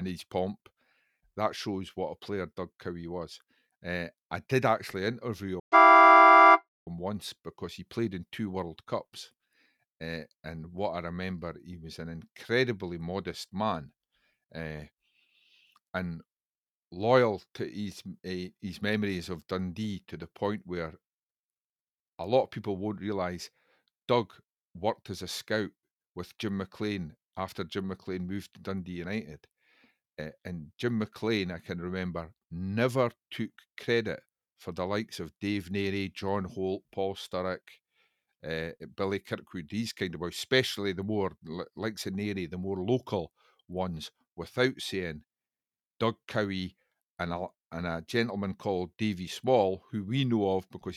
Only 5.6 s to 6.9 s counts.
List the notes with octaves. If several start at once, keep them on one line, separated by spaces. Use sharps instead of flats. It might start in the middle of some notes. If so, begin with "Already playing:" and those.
E4 G4 F5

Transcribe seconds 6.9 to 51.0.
him once because he played in two World Cups uh, and what I remember, he was an incredibly modest man uh, and loyal to his, uh, his memories of Dundee to the point where a lot of people won't realise Doug worked as a scout with Jim McLean after Jim McLean moved to Dundee United. And Jim McLean, I can remember, never took credit for the likes of Dave Narey, John Holt, Paul Sturrock, uh, Billy Kirkwood, these kind of boys, especially the more like Narey, the more local ones, without saying Doug Cowie and a, and a gentleman called Davy Small, who we know of because